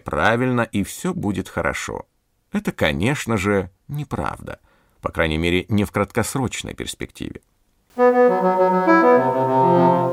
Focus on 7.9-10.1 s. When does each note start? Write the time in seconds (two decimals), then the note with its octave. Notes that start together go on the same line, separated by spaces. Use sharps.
7.98 B3
8.13 B3
8.28 F#3
8.43 F#3
8.58 F#3
8.72 F#3
8.87 E4
9.02 B3
9.17 C3
9.32 C3
9.46 C3
9.62 F3
9.75 C3
9.91 C3